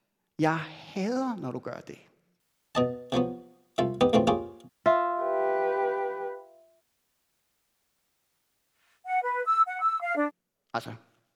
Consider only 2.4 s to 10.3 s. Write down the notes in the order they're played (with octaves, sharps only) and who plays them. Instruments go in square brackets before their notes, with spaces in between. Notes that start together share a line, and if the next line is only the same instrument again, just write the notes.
[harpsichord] B2 D#5 A5
C3 F3 F#3 B3
C2 F4 E5
B3 D#4 G4 B4
D2 A2 C#3 E3 F3 C4
A#3 C#4 F4 G4 G#4
[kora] F4 [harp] E5
[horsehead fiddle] G4 B4
[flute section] F#5
B4
E6
F#5
E6
F5
D4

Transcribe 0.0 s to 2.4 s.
Jeg hader, når du gør det.